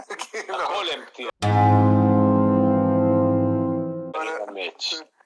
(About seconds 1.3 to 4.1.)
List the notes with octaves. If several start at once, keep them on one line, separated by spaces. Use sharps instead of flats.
G#2 E3 F3 C4